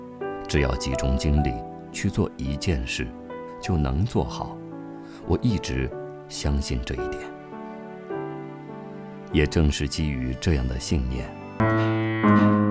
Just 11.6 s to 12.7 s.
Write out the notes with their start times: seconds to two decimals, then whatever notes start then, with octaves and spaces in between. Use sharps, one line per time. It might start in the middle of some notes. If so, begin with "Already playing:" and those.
Already playing: A2
12.23 G#2
12.39 G#2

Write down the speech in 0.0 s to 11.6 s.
只要集中精力去做一件事，就能做好。我一直相信这一点。也正是基于这样的信念，